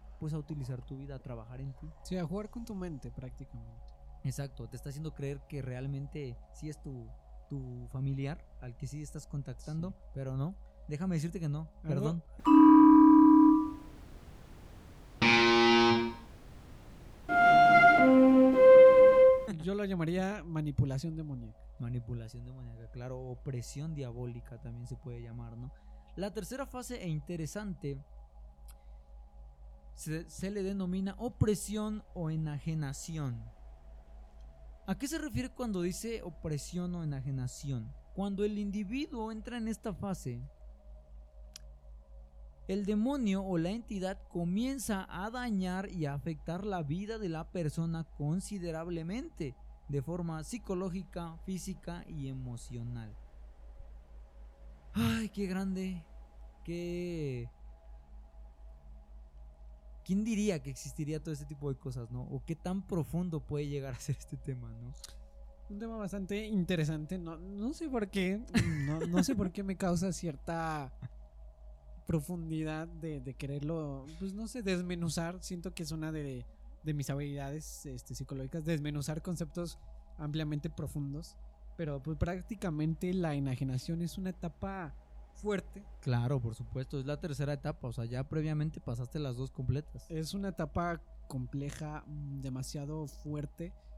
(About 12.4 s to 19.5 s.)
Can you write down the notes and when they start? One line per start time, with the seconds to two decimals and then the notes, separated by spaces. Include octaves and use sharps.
12.45 C#4 D#4 B5 D6
15.22 A#2
17.33 F5
18.01 C4
18.57 C5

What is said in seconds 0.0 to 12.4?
pues a utilizar tu vida, a trabajar en ti. Sí, a jugar con tu mente prácticamente. Exacto, te está haciendo creer que realmente sí es tu, tu familiar al que sí estás contactando, pero no. Déjame decirte que no, perdón.